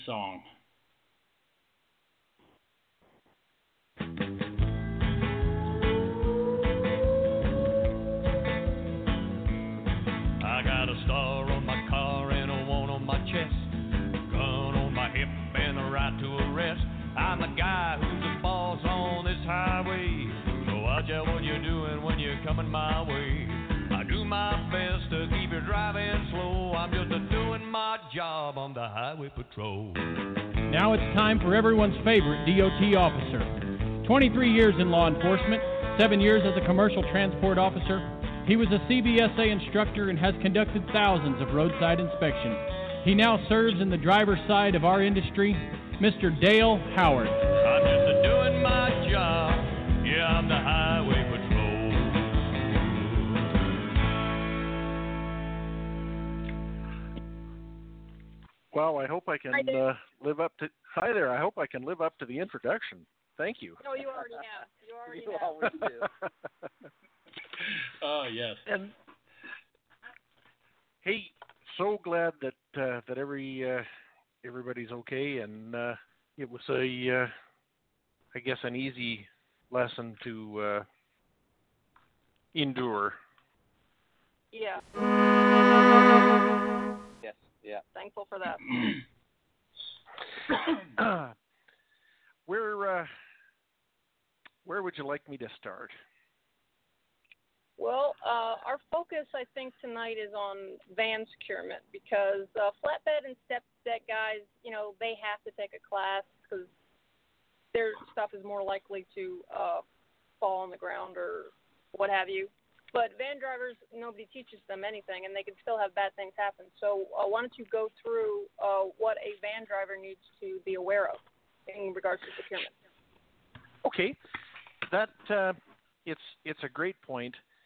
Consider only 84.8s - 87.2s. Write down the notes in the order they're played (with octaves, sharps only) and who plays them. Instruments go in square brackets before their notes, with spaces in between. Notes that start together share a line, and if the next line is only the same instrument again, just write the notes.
[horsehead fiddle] G#3 B3